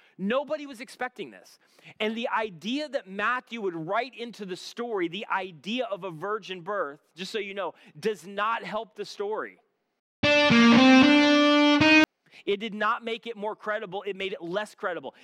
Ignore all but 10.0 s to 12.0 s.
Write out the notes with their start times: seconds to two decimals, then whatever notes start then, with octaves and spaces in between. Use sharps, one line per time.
10.24 D4
10.51 A#3
10.72 D4
10.77 C4
11.03 D4
11.81 D#4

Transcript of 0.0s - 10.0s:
Nobody was expecting this. And the idea that Matthew would write into the story the idea of a virgin birth, just so you know, does not help the story.